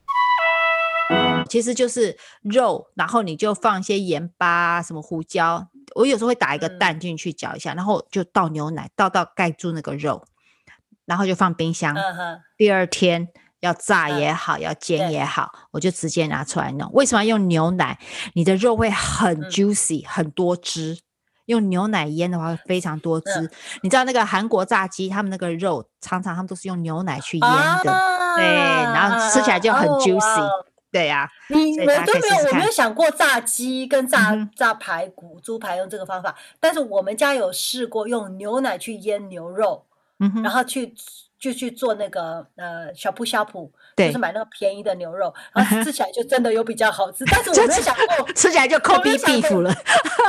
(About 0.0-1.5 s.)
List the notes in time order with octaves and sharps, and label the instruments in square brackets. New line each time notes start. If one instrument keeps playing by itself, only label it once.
[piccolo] C#6
B5
E5
[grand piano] F#2 E3 B3 E4 G#4 [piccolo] F#5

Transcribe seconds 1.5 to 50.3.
其实就是肉，然后你就放一些盐巴、什么胡椒。我有时候会打一个蛋进去搅一下，然后就倒牛奶，倒到盖住那个肉，然后就放冰箱。第二天要炸也好，要煎也好，我就直接拿出来弄。为什么要用牛奶？你的肉会很 juicy，很多汁。用牛奶腌的话会非常多汁。你知道那个韩国炸鸡，他们那个肉常常他们都是用牛奶去腌的，对，然后吃起来就很 juicy。对呀，你们都没有，我没有想过炸鸡跟炸炸排骨、猪排用这个方法，但是我们家有试过用牛奶去腌牛肉，然后去。就去做那个呃小铺小铺，就是买那个便宜的牛肉，然后吃起来就真的有比较好吃。但是我没有想过吃起来就 Kobe beef 了，